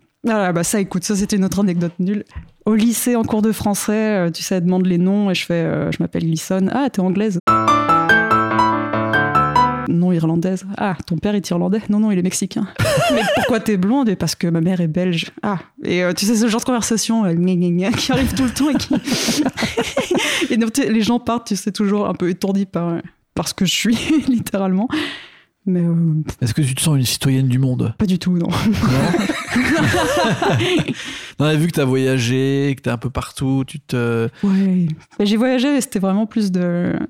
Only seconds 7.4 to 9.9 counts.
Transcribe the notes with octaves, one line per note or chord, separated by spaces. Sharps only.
A2 E6
D4 D6
E3 E6
A3 G6
A2 E6
A2
B5
D4
A2
D3 G6
D2 E6
B3 B5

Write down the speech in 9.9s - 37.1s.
Non, irlandaise. Ah, ton père est irlandais? Non, non, il est mexicain. Mais pourquoi t'es blonde? Et parce que ma mère est belge. Ah, et euh, tu sais, ce genre de conversation euh, gna, gna, gna, qui arrive tout le temps et qui. et donc, les gens partent, tu sais, toujours un peu étourdis par, par ce que je suis, littéralement. Mais euh, Est-ce que tu te sens une citoyenne du monde? pas du tout, non. Non, vu que t'as voyagé, que t'es un peu partout, tu te. Ouais. Mais j'ai voyagé et c'était vraiment plus de